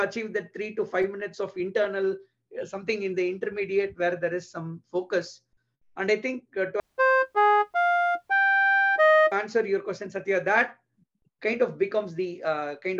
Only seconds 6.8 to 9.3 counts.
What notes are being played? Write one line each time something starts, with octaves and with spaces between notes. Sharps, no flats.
C5
G#4
F5
G5
D#5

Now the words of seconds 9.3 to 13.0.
answer your question, Satya, that kind of becomes the uh, kind